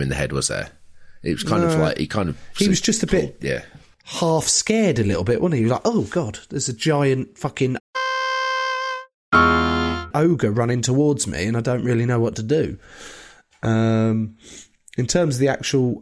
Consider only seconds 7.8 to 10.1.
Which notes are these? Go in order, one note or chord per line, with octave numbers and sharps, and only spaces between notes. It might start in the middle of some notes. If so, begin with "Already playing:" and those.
C5
E2 G#3 F4 C#6 E6 F6